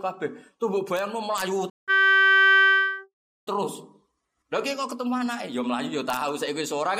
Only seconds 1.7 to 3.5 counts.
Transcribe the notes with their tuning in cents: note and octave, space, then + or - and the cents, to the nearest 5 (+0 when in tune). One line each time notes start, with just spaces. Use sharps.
G4 -20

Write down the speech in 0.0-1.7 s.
kabeh, tuh mbok bayang melayu